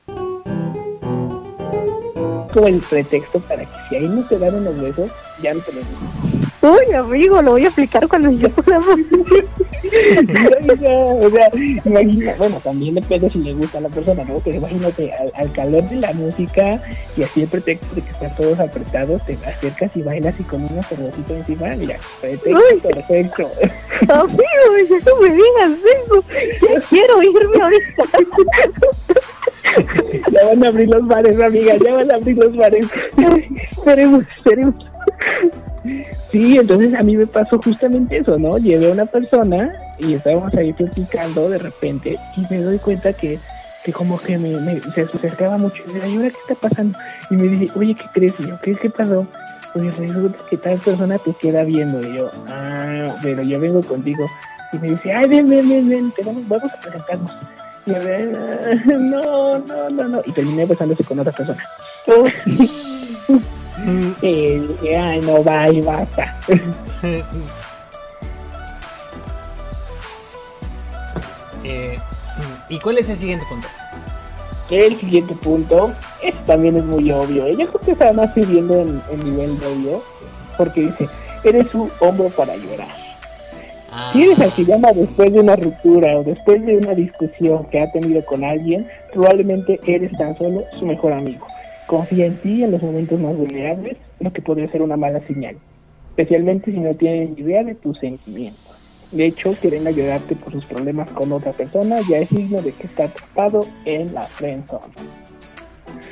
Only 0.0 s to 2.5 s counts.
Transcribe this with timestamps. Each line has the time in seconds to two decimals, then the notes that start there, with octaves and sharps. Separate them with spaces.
0.08 G4
0.17 F#4
0.46 C3 E3 G3
0.74 G#4
1.02 E2 B2 F#3 B3 G4
1.30 F#4
1.45 G4
1.58 F2 D3 F3 A#3 G4
1.73 G#4
1.87 A4
2.02 A#4
2.15 A#2 F#3 A#3 C#4 E4 B4